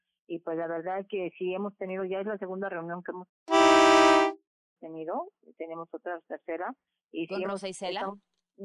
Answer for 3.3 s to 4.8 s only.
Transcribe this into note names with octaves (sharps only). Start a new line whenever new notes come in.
D#4 E4 G4